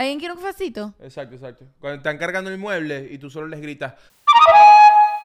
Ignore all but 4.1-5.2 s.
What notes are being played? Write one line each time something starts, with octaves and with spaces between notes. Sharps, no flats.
D6
A#5
D#6
E5
G#5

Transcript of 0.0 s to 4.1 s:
¿Alguien quiere un cafecito? Exacto, exacto. Cuando están cargando el mueble y tú solo les gritas